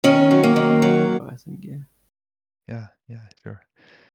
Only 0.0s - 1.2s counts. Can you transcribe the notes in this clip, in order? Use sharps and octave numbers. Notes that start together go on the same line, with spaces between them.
D#3 C#4
F#3
A#3
D#3
F#3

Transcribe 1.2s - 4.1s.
it. I think, yeah. Yeah, yeah, sure.